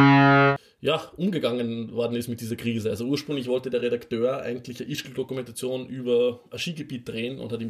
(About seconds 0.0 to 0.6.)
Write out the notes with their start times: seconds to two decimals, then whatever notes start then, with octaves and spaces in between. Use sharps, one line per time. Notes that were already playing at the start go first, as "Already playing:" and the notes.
Already playing: C#3